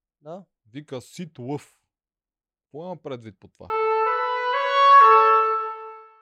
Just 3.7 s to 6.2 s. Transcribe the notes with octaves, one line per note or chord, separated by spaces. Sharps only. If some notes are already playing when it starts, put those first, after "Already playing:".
Already playing: A4
B4
C#5
A4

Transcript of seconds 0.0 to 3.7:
да. Вика Сит Лъв. Какво има предвид по това?